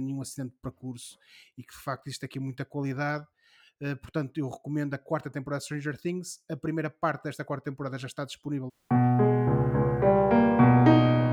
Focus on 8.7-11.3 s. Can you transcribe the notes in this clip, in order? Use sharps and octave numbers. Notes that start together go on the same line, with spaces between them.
B2
G#3
C#2
C#2
G3
A#3
B2
D#4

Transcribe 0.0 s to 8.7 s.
é nenhum acidente de percurso e que de facto isto aqui é muita qualidade eh, portanto, eu recomendo a quarta temporada de Stranger Things. A primeira parte desta quarta temporada já está disponível